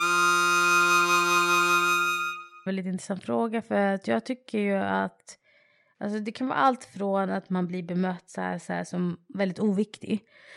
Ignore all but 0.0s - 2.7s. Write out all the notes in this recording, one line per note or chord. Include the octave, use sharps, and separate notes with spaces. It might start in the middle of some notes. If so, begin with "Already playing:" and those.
F3 D#6 F6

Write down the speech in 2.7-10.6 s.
väldigt intressant fråga för att jag tycker ju att alltså det kan vara allt från att man blir bemött så här, så här som väldigt oviktig